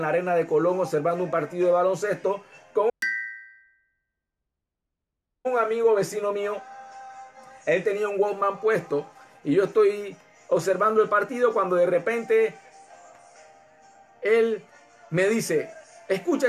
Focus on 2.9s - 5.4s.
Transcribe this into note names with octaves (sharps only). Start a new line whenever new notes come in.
G6 A#6 B6